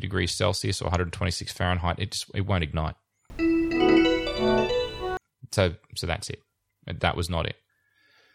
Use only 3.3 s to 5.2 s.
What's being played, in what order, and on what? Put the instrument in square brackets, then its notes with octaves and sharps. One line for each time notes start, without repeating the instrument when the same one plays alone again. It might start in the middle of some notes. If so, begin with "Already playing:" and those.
[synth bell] E4
[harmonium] D2 D3 B3 [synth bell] E4
[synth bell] F#4
E4
F#4
B4
D5
[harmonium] B2 A3 F#4 [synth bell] B4
[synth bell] D5
A4
B4
[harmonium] F#4